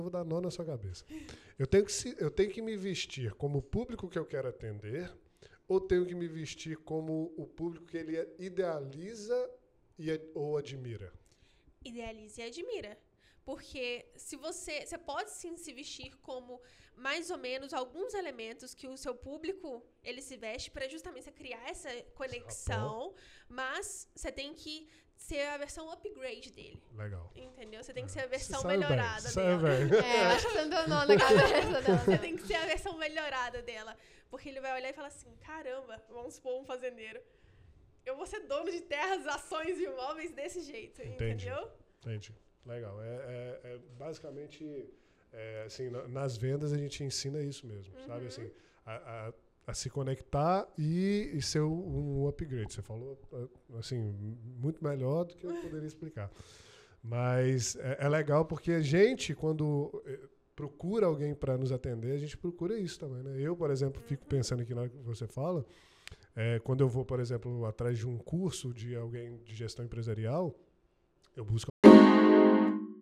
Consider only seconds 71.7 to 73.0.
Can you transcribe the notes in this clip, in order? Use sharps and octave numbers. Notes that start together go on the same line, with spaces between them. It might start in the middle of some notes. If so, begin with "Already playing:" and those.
G#3 A3 C4 D#4 F#4